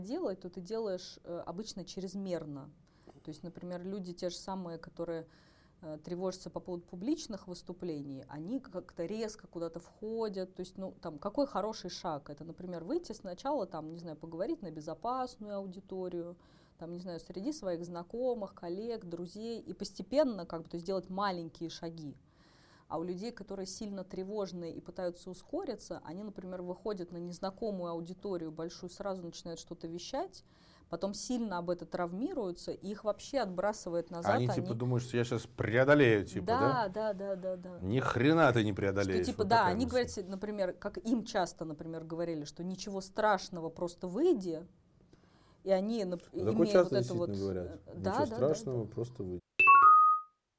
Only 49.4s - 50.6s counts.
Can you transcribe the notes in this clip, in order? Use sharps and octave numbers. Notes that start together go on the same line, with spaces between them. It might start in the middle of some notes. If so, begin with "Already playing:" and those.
E7
C#6
F6
D#6